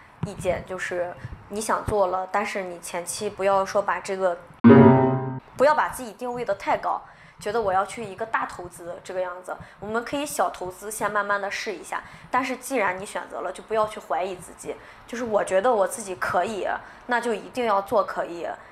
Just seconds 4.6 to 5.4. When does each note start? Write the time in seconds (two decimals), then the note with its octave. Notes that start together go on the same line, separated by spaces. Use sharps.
4.64 A#2
4.69 C#3
4.74 C3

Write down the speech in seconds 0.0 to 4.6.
意见，就是你想做了，但是你前期不要说把这个，